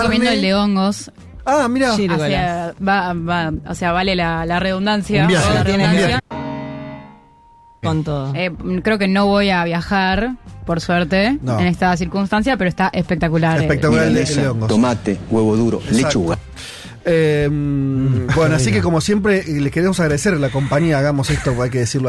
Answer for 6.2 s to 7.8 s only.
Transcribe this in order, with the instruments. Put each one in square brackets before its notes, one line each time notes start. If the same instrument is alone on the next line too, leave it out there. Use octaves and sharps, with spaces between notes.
[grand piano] D#2 C#3 G#3 A#5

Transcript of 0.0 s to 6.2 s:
comiendo el de hongos. Ah, mira. Sí. O Gírgola. sea, va, va- o sea, vale la, la redundancia. Un viaje. la redundancia.